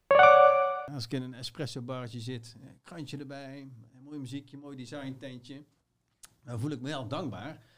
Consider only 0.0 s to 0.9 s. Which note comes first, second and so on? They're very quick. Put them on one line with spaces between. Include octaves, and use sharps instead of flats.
C#5 D5 F#5 D6